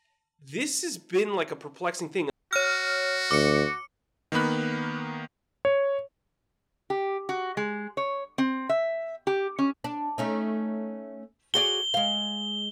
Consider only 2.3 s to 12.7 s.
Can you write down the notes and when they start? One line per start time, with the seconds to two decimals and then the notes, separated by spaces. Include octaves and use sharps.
2.53 F#4 C#5 F6
3.31 D2 D6 C#7
4.32 D#3 A#3 B3 B5 F#6
5.65 C#5
6.90 G4
7.29 F#4
7.57 G#3
7.97 C#5
8.38 C4
8.69 E5
9.27 G4
9.59 C#4
9.84 D4
10.18 A3 C#4 D#4
11.54 F#4 G#4 D5 G7
11.94 G#3 F5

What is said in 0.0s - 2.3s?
This has been like a perplexing thing.